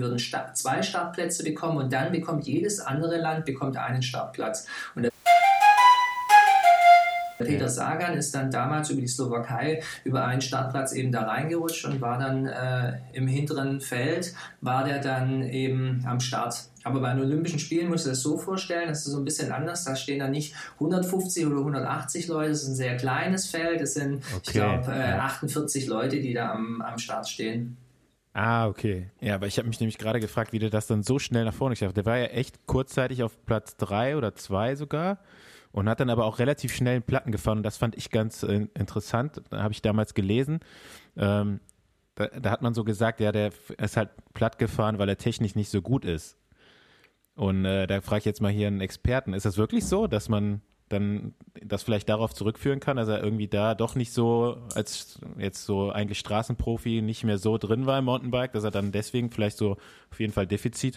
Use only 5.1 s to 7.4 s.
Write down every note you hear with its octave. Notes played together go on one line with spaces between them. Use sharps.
F5
G5
G#5
B5
G#5
G5
F5
F5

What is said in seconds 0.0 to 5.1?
würden Start, zwei Startplätze bekommen und dann bekommt jedes andere Land bekommt einen Startplatz. Und der